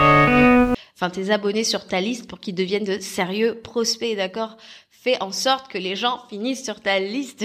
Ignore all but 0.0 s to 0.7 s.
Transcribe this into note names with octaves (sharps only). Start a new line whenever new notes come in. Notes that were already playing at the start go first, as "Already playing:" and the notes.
Already playing: D3 C#5 D#5
B3